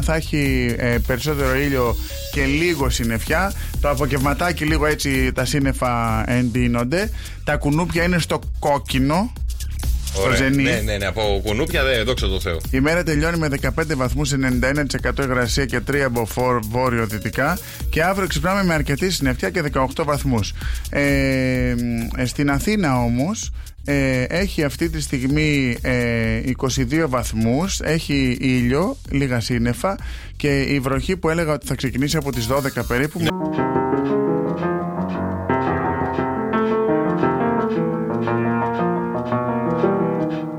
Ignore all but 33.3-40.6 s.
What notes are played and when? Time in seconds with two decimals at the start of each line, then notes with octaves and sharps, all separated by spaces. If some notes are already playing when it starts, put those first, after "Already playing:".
Already playing: F#3
33.40 D#3
33.58 C3
33.75 C3
33.92 C#3
34.10 G#3
34.27 E3
34.45 F2
34.62 F3
34.80 F3
34.97 F#2
35.14 F#1
35.32 F#1
35.49 C3
35.67 E2
35.84 E2
36.01 C3
36.18 C3
36.36 A3
36.53 A3
36.71 A3
36.88 D#3
37.05 F3
37.23 C3
37.40 A#3
37.58 A3
37.76 E3
37.93 A3
38.10 A#2
38.27 A#2
38.45 A#3
38.61 A#3
38.79 F3
38.96 A#3
39.14 B2
39.32 B2
39.48 A#3
39.66 E3
39.83 G3
40.00 E3
40.18 D#3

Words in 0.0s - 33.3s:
Θα έχει ε, περισσότερο ήλιο και λίγο συννεφιά. Το απογευματάκι λίγο έτσι τα σύννεφα εντείνονται. Τα κουνούπια είναι στο κόκκινο. Στο Ωραία. ζενή. Ναι, ναι, ναι, από κουνούπια, δε, δόξα τω Θεώ. Η μέρα τελειώνει με 15 βαθμούς, 91% υγρασία και 3 από φόρ- βόρειο-δυτικά. Και αύριο ξυπνάμε με αρκετή συννεφιά και 18 βαθμούς. Ε, ε, στην Αθήνα όμως ε, έχει αυτή τη στιγμή ε, 22 βαθμούς, έχει ήλιο, λίγα σύννεφα και η βροχή που έλεγα ότι θα ξεκινήσει από τις 12 περίπου Ναι.